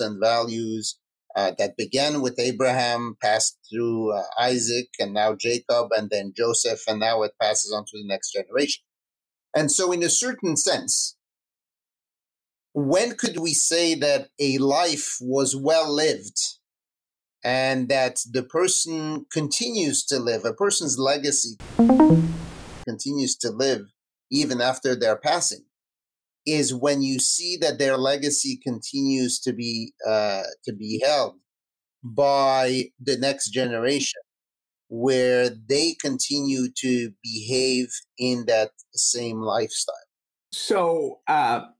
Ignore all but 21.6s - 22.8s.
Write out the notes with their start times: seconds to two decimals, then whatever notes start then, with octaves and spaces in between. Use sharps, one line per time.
21.79 A#3
21.89 C4
22.00 D#4
22.10 E3